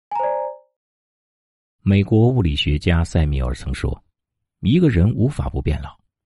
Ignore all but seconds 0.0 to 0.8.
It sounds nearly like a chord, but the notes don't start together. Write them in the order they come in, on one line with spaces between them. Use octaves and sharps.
G#5 A#5 C5 D5